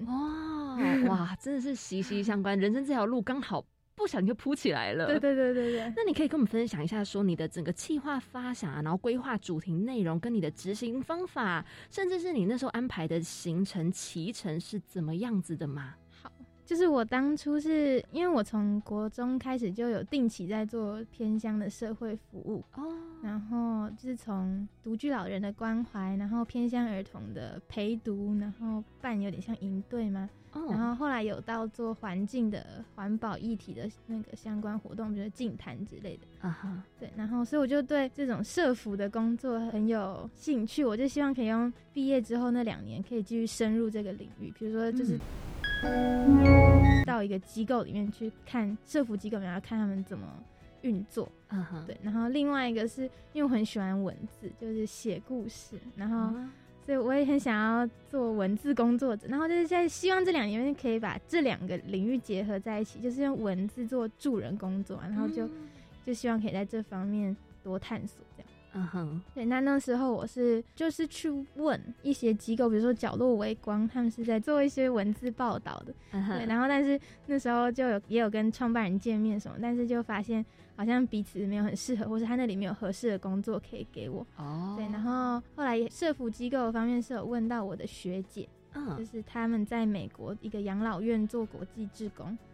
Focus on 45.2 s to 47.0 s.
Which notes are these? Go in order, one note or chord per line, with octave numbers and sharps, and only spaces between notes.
G#6
B3 D4 F#5
F2 C#4
A#1 C#7
A#6 B6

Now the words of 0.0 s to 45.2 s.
哦，哇，真的是息息相关，人生这条路刚好不想就扑起来了。对对对对对，那你可以跟我们分享一下，说你的整个计划发想啊，然后规划主题内容，跟你的执行方法，甚至是你那时候安排的行程骑程是怎么样子的吗？好，就是我当初是因为我从国中开始就有定期在做偏乡的社会服务，哦，然后就是从独居老人的关怀，然后偏乡儿童的陪读，然后办有点像营队嘛，哦，然后后来有到做环境的环保议题的那个相关活动，比如净坛之类的。啊哈，对，然后所以我就对这种社服的工作很有兴趣，我就希望可以用毕业之后那两年可以继续深入这个领域，比如说就是嗯。